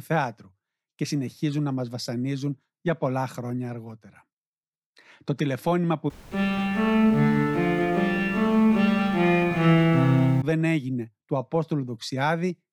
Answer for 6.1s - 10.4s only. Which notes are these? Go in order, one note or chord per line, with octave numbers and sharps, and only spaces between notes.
G3
A3
D3
F3
G3
A3
G3
F3
E3
C3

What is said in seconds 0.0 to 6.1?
θεάτρου και συνεχίζουν να μας βασανίζουν για πολλά χρόνια αργότερα. Το τηλεφώνημα που